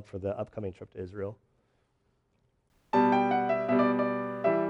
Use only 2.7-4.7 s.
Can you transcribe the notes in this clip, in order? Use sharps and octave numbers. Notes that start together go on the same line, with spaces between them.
B2 G3 A5
G5
F#5
E5
B2 G3 E5
D5
D5
E3 G3 E5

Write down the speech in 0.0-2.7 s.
for the upcoming trip to Israel.